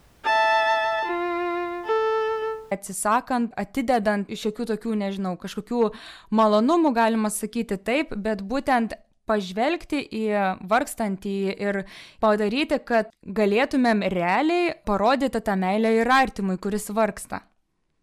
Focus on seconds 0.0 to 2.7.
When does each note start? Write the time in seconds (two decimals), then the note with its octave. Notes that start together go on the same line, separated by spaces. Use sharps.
0.25 E5 A5
1.05 F4
1.85 A4